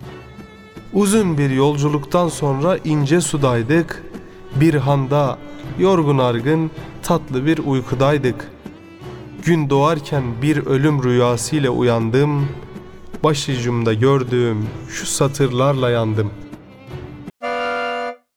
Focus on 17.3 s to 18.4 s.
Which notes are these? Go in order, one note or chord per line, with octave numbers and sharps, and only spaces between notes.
B3 D5 F5 F6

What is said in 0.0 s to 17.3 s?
Uzun bir yolculuktan sonra ince sudaydık. Bir handa yorgun argın tatlı bir uykudaydık.'' Gün doğarken bir ölüm rüyasıyla uyandım. Başucumda gördüğüm şu satırlarla yandım.